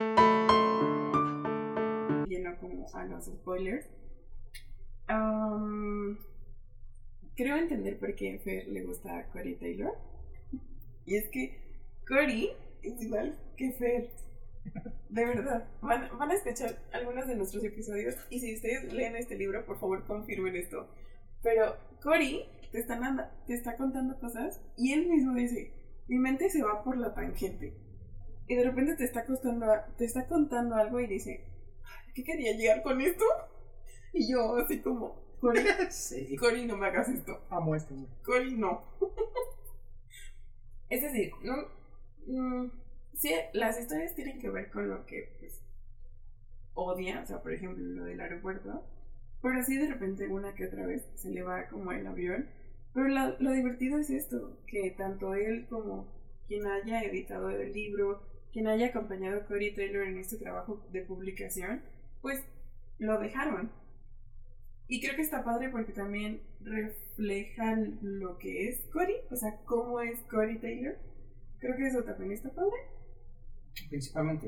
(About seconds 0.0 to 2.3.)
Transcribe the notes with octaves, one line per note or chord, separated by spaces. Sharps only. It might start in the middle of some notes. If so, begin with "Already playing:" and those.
Already playing: A3
A3 B5
A3 C6
D3
D3 D6
A3
A3
D3